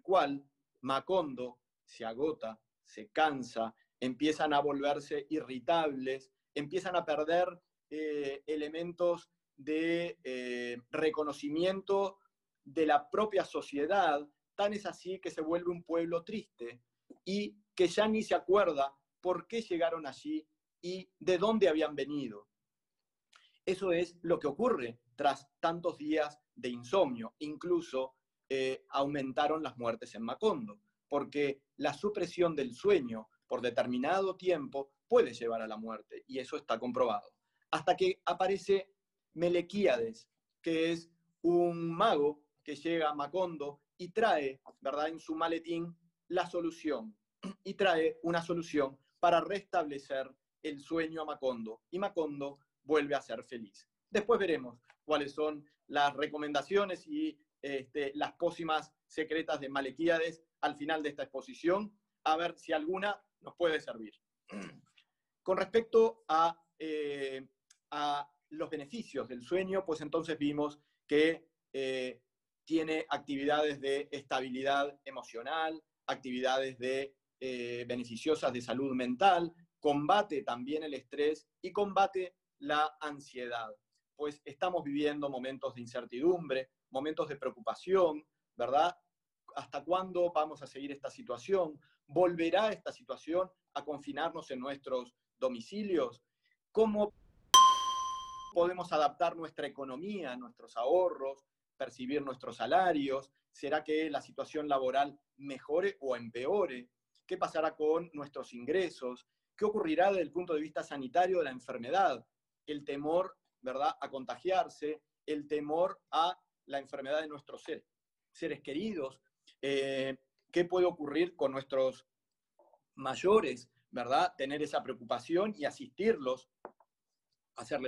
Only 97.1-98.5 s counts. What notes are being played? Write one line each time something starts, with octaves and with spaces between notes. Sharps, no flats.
C6